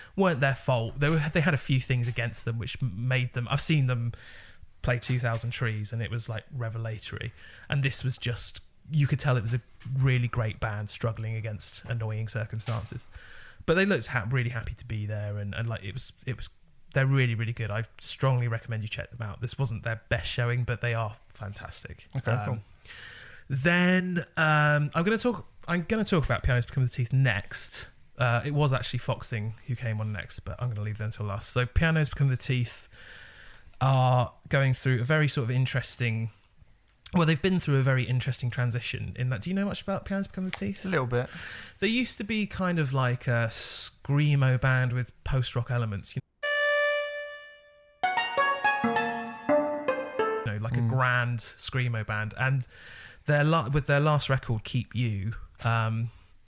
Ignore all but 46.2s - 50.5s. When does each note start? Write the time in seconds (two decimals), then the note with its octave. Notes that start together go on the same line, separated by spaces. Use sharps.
46.43 D5
48.03 F#5
48.17 A#5
48.38 C#5
48.65 G#5
48.84 A#3
48.96 A5
49.49 D4
49.88 C5
50.19 A4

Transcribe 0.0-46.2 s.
weren't their fault. They were, they had a few things against them which made them. I've seen them play 2000 Trees and it was like revelatory, and this was just you could tell it was a really great band struggling against annoying circumstances. But they looked ha- really happy to be there, and, and like it was it was they're really really good. I strongly recommend you check them out. This wasn't their best showing, but they are fantastic. Okay, cool. Then um, I'm going to talk. I'm going to talk about Pianos Become the Teeth next. Uh, it was actually Foxing who came on next, but I'm going to leave them until last. So Pianos Become the Teeth are going through a very sort of interesting. Well, they've been through a very interesting transition. In that, do you know much about Pianos Become the Teeth? A little bit. They used to be kind of like a screamo band with post rock elements, you